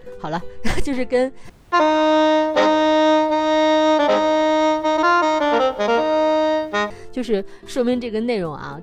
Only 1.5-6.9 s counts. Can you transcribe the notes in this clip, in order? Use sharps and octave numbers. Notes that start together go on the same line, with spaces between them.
F4
D#4
G#3 C4 D#4
D#4
D4
G#3 C4 D#4
D#4
D#4
F4
D#4
D4
A#3
C4
G#3
A#3
D#4
G#3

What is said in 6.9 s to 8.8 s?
就是说明这个内容啊。